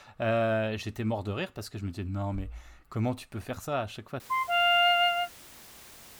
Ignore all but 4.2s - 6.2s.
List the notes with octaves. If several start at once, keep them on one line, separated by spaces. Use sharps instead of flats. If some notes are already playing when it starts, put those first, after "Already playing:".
C6
F5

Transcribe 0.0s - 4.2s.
Euh, j'étais mort de rire parce que je me disais non, mais comment tu peux faire ça à chaque fois?